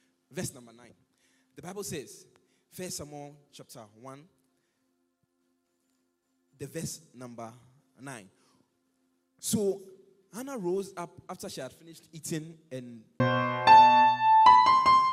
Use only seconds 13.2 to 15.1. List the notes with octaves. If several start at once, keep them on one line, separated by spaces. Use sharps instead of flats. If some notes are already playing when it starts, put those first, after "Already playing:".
Already playing: B2 C5
A5
B5
C6
C6